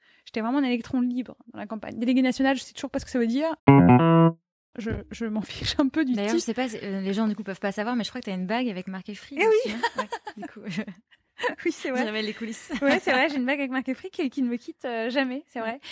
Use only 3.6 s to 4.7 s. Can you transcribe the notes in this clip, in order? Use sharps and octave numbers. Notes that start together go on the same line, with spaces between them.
C#3
F2
B2
E3